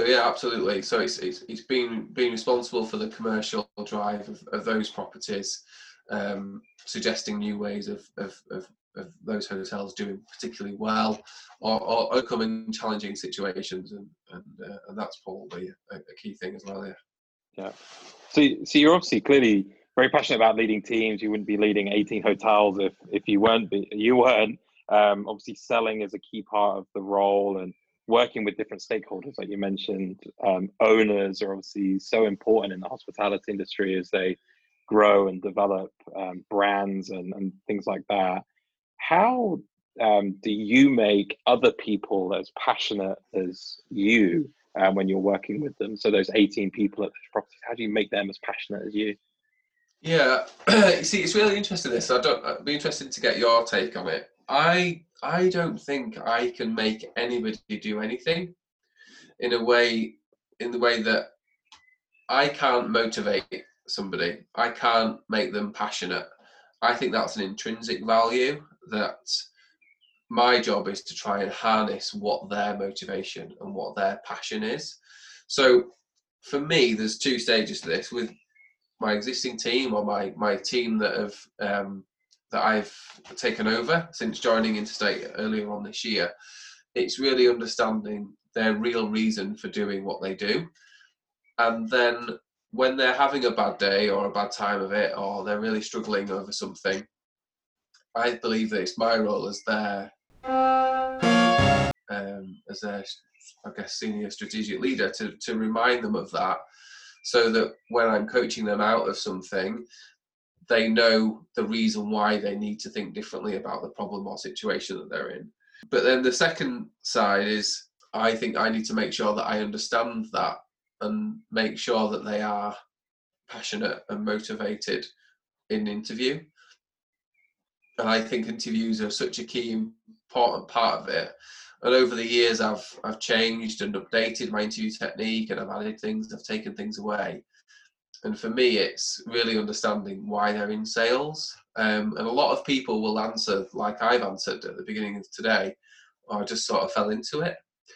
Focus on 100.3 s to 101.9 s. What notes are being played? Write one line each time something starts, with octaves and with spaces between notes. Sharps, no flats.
C4
F3 A#3 C#5 F5
C#2 G2 C3